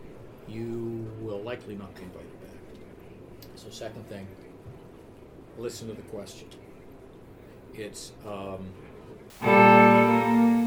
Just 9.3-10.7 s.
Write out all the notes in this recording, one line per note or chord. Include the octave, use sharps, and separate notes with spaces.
A#2 G3 A4
A#3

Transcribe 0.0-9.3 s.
you will likely not be invited back. So, second thing, listen to the question. It's, um,